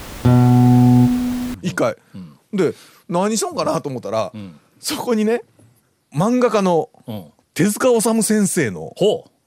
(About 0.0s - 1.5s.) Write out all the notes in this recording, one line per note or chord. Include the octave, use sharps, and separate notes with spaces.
B2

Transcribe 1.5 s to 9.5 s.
一階で何しようかなと思ったら、そこにね漫画家のうん手塚治虫先生の